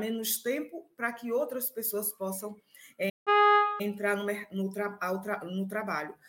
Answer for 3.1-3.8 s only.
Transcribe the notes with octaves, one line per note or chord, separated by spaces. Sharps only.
G#4